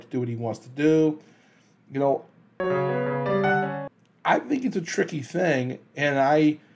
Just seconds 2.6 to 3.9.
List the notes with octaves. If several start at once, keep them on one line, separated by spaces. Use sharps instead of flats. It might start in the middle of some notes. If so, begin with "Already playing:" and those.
Already playing: F#3 C#5
C#3
B3
C#3
G3 D5
D3 F#5
C#4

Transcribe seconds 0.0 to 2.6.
to do what he wants to do. You know,